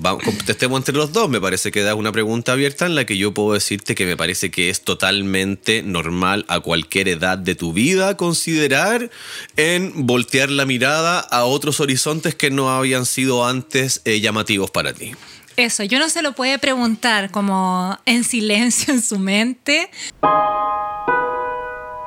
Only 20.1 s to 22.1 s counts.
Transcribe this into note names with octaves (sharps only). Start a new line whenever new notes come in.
D#5 G#5 C6
B4